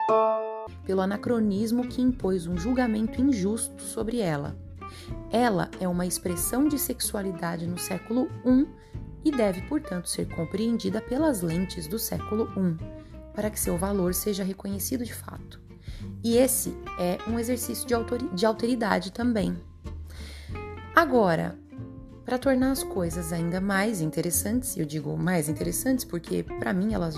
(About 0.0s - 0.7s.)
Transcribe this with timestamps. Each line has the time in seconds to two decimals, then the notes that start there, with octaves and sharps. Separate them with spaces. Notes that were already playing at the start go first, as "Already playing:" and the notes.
Already playing: A5
0.09 A3 D#6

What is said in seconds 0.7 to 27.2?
pelo anacronismo que impôs um julgamento injusto sobre ela. Ela é uma expressão de sexualidade no século I e deve, portanto, ser compreendida pelas lentes do século I, para que seu valor seja reconhecido de fato. E esse é um exercício de, de alteridade também. Agora, para tornar as coisas ainda mais interessantes, eu digo mais interessantes porque para mim elas